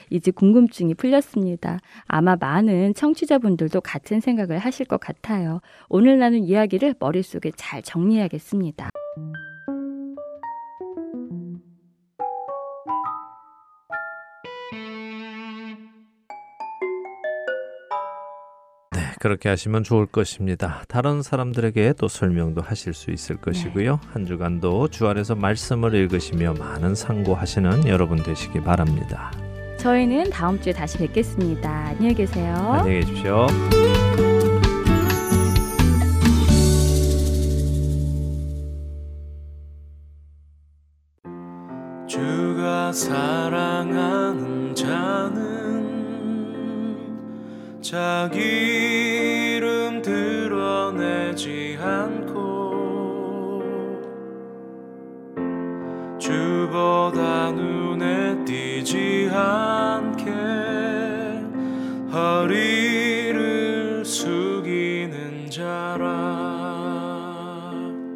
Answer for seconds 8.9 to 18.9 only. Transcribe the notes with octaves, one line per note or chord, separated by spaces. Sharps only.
D5
D#3
G6
C#4
D5
A#5
F#4
E4
B3
F3
B4 G5 G#5
C#5 C#6
D#4 G5 B5
A5 D#6 E6
E5 G#5 F6 A6
B4
A3
G#5
A5
F#4
G5
D#5
C5
D5 G#5 B5 D#6 E6